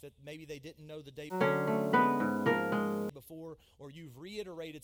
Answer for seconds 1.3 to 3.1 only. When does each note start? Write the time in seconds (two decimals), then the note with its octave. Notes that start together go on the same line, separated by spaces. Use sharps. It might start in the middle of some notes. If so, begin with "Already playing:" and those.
Already playing: F#3
1.40 D3 C#4 C#5
1.67 A3
1.93 G#3 B3 B4
2.20 G#2
2.46 F3 A#3 A#4
2.72 G#3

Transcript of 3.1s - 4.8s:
before, or you've reiterated